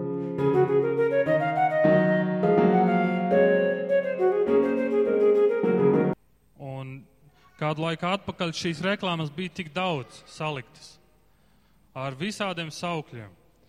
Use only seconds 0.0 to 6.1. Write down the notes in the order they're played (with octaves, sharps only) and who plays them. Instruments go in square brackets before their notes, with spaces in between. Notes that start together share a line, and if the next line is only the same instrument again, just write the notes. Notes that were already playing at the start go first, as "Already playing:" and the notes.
Already playing: [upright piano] C#3 F3
[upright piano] C#3 [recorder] G#4
[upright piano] C#3 [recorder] F#4
[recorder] G#4
A#4
A#4
C#5
[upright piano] D#3 [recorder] D#5
[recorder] F5
F#5
D#5
[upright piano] D#3 F#3
[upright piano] F3 G#3 [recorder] F5
[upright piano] F#3 A#3
[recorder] F#5
F5
[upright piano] G#3 C4 [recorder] C#5
[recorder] C#5
C5
F#4
G#4
[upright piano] A#3 C#4 [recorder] G#4
[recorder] C5
C5
G#4
[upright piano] G#3 C4 [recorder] A#4
[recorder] G#4
G#4
A#4
[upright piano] F#3 A#3 [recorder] A#4
[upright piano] C#3 F3 [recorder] G#4
[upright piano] D#3 F#3 [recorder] A#4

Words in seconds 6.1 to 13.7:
un kādu laiku atpakaļ šīs reklāmas bija tik daudz saliktas ar visādiem saukļiem.